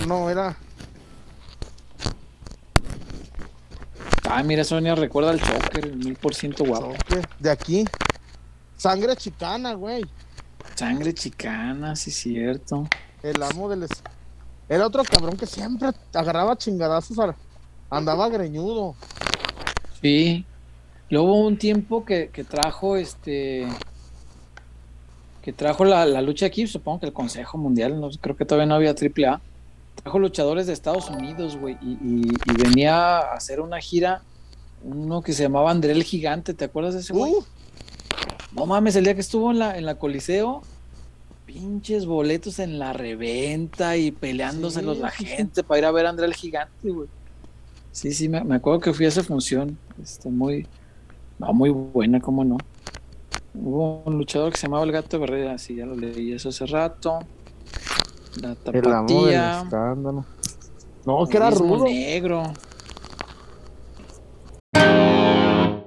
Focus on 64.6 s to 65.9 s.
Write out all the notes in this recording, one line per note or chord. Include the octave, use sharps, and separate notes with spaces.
F2 G#2 D#4 G4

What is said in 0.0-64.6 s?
No, era. Ah, mira, Sonia recuerda al Choker, el mil por ciento guapo. De aquí. Sangre chicana, güey. Sangre chicana, sí, cierto. El amo del. Era otro cabrón que siempre agarraba chingadazos a andaba greñudo. Sí. Luego hubo un tiempo que, trajo este que trajo la, lucha aquí, supongo que el Consejo Mundial, no creo que todavía no había AAA, trajo luchadores de Estados Unidos, güey, y, venía a hacer una gira, uno que se llamaba André el Gigante, ¿te acuerdas de ese güey? Uh. No mames, el día que estuvo en la, en la Coliseo, pinches boletos en la reventa y peleándoselos la gente para ir a ver a André el Gigante, güey. Sí, sí, me, acuerdo que fui a esa función. Está muy, muy buena, cómo no. Hubo un luchador que se llamaba el Gato Barrera, sí, ya lo leí eso hace rato. La tapatía. No, que era rudo. negro.